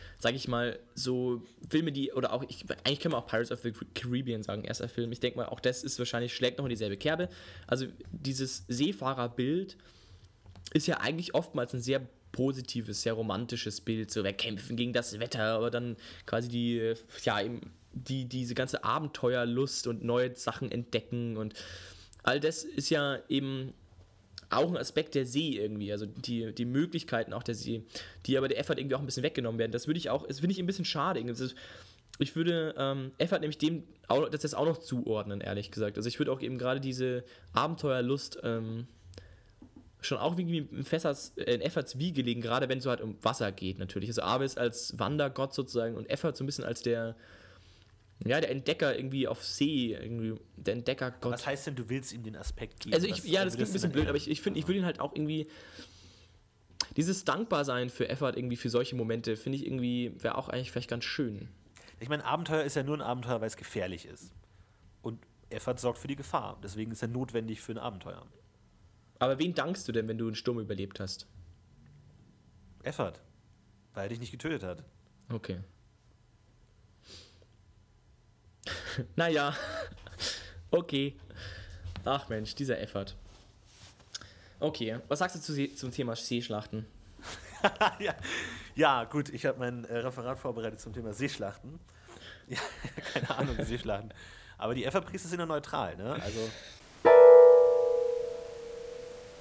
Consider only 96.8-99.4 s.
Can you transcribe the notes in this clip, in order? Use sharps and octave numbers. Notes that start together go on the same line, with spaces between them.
A#4 B4 D5 E5 G#5 A5